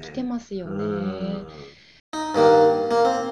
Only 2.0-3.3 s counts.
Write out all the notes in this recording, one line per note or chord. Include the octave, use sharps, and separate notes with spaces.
D#4
G2 D#3 A#3
A#3
C4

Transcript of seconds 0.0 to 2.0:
うん来てますよねうん